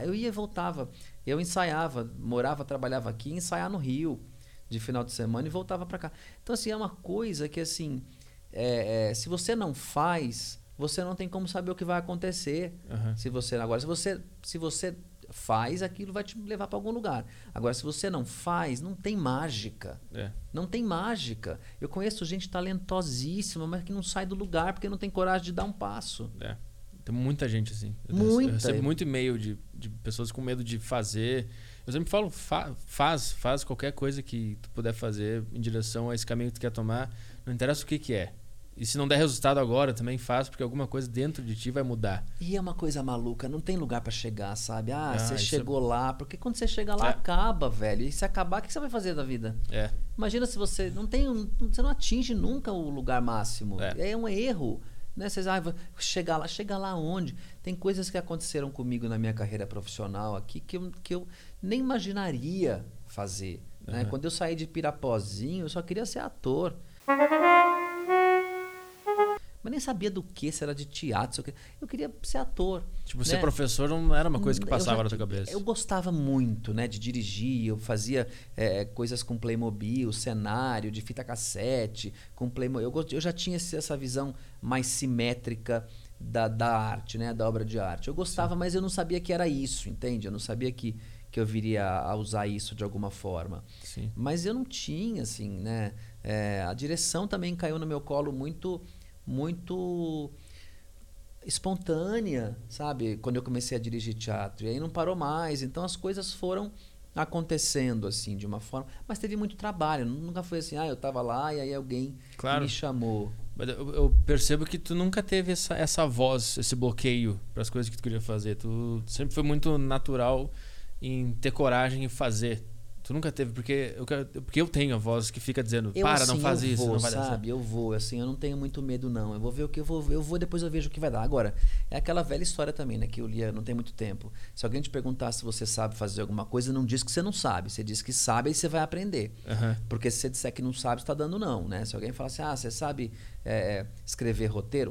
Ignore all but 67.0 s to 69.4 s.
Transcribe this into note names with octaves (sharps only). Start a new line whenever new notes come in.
C#4
D4
D#4
F4
F#4
G#4
G#4